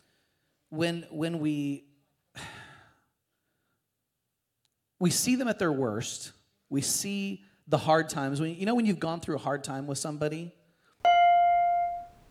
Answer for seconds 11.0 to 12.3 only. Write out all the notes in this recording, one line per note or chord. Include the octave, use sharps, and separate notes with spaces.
F5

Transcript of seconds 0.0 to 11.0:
when, when we, we see them at their worst, we see the hard times. When, you know, when you've gone through a hard time with somebody,